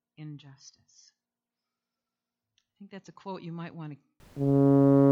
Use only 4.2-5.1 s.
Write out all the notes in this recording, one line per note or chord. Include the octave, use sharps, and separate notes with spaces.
C#3